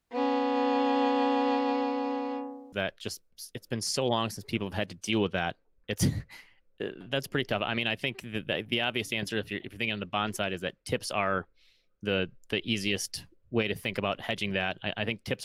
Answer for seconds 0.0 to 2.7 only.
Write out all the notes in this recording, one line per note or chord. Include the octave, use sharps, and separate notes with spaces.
B3 C#4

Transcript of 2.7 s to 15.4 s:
that just it's been so long since people have had to deal with that. It's that's pretty tough. I mean, I think the, the, the obvious answer, if you're if you're thinking on the bond side, is that TIPS are the the easiest way to think about hedging that. I, I, think TIPS